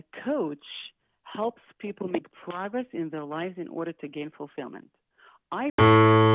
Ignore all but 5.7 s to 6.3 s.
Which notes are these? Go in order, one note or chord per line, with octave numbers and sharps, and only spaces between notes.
A2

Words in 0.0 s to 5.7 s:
a coach helps people make progress in their lives in order to gain fulfillment. I